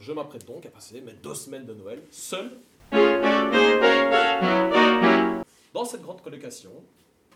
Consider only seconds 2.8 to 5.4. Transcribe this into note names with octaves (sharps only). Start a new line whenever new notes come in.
A3 C#4 F4 G#4
A3 C#4 F#4 A4 D5
A#3 D#4 G#4 C5
C#4 F#4 A#4 C#5 F5
C#4 F#4 A4 C#5 F5
F#3 B3 E4
A#3 D#4 F#4 A#4 D5
F#3 A#3 C#4 E4 G4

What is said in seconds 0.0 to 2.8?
Je m'apprête donc à passer mes deux semaines de Noël seul